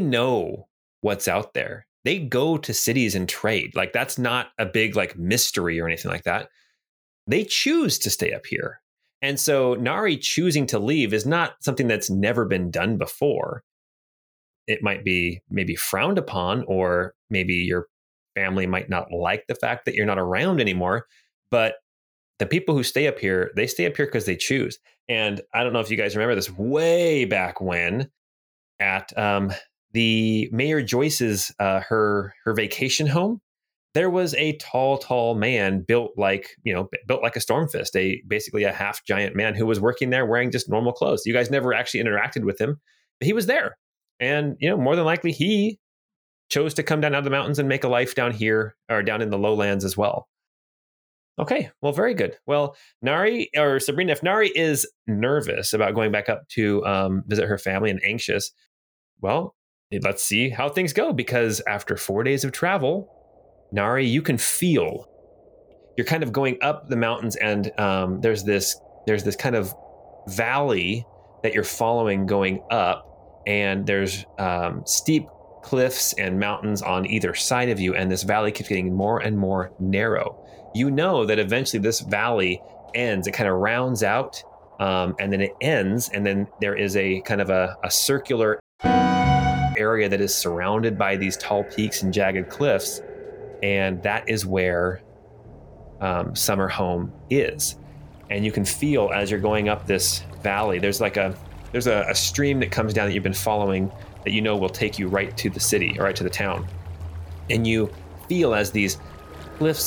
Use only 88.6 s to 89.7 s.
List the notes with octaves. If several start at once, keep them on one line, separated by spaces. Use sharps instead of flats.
F#2 D#3 F#3 B3 C4 F#5
C#2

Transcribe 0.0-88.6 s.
know what's out there. They go to cities and trade. Like that's not a big like mystery or anything like that. They choose to stay up here. And so Nari choosing to leave is not something that's never been done before. It might be maybe frowned upon, or maybe your family might not like the fact that you're not around anymore. But the people who stay up here, they stay up here because they choose. And I don't know if you guys remember this way back when at um, the Mayor Joyce's uh, her her vacation home, there was a tall, tall man built like you know built like a stormfist, a basically a half giant man who was working there wearing just normal clothes. You guys never actually interacted with him, but he was there, and you know more than likely he chose to come down out of the mountains and make a life down here or down in the lowlands as well. Okay, well, very good. Well, Nari or Sabrina, if Nari is nervous about going back up to um, visit her family and anxious, well, let's see how things go because after four days of travel, Nari, you can feel you're kind of going up the mountains, and um, there's this there's this kind of valley that you're following going up, and there's um, steep cliffs and mountains on either side of you, and this valley keeps getting more and more narrow. You know that eventually this valley ends; it kind of rounds out um, and then it ends, and then there is a kind of a, a, circular